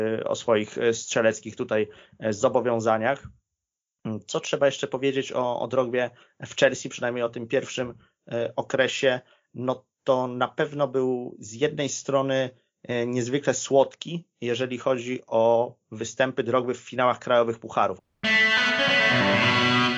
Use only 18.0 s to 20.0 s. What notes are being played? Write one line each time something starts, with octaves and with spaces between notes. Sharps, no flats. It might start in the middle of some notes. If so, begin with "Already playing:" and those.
A3
B3
C#4
B3
A3
B2
G2
A2
B2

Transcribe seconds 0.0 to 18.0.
o swoich strzeleckich tutaj zobowiązaniach. Co trzeba jeszcze powiedzieć o, o Drogbie w Chelsea, przynajmniej o tym pierwszym okresie? No to na pewno był z jednej strony e, niezwykle słodki, jeżeli chodzi o występy Drogby w finałach krajowych pucharów.